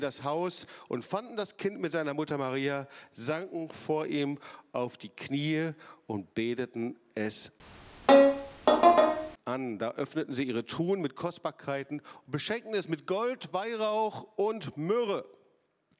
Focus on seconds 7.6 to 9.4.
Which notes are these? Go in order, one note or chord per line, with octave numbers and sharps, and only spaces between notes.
C#4
D#4
F4
D#4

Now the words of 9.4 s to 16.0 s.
an. Da öffneten sie ihre Truhen mit Kostbarkeiten und beschenkten es mit Gold, Weihrauch und Myrrhe.